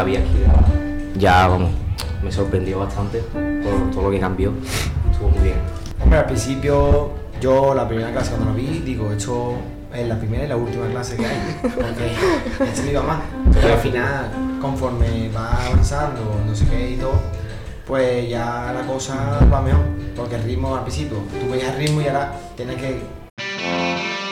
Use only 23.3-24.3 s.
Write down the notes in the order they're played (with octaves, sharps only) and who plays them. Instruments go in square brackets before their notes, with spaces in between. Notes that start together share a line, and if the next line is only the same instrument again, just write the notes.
[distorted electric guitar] G3
[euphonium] F2 [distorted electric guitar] A3
[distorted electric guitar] G3
A3
G3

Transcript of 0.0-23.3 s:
vi aquí, ya vamos, me sorprendió bastante por todo lo que cambió. Estuvo muy bien. Hombre, al principio yo la primera clase cuando la vi, digo, esto es la primera y la última clase que hay, porque se me iba más. Pero al final, conforme va avanzando, no sé qué y todo, pues ya la cosa va mejor, porque el ritmo al principio, tú veías el ritmo y ahora tienes que